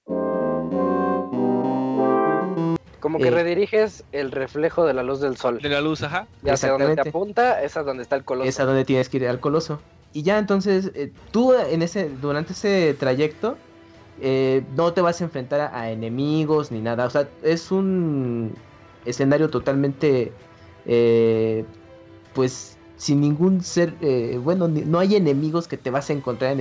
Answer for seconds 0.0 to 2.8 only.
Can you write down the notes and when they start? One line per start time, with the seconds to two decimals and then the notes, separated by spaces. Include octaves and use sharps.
0.09 F#2 A3 D#4 G4 C5
0.32 F#2
0.39 E2
0.70 F#2 G3 B3 F#4 C5
1.32 B2 G3 B3 D#4 G4
1.63 C3
1.94 A3 E4 G4 C5
2.25 D#3
2.41 F#3
2.56 E3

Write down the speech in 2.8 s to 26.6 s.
Como que Eh, rediriges el reflejo de la luz del sol. De la luz, ajá. Ya hacia donde te exactamente. apunta, es a donde está el coloso. es a donde tienes que ir al coloso. Y ya entonces, eh, tú en ese, durante ese trayecto, eh, no te vas a enfrentar a, a enemigos ni nada. O sea, es un escenario totalmente, eh, pues, sin ningún ser, eh, bueno, no hay enemigos que te vas a encontrar en